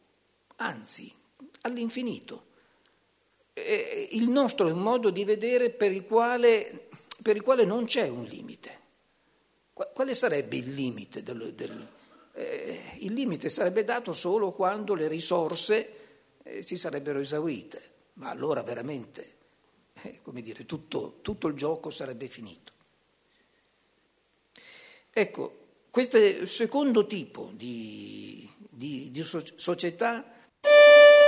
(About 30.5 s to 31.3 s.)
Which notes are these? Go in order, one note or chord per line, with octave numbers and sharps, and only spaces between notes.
D5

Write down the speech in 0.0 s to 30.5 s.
anzi all'infinito il nostro è un modo di vedere per il quale per il quale non c'è un limite. Quale sarebbe il limite? Del, del, eh, il limite sarebbe dato solo quando le risorse eh, si sarebbero esaurite, ma allora veramente, eh, come dire, tutto, tutto il gioco sarebbe finito. Ecco, questo secondo tipo di, di, di società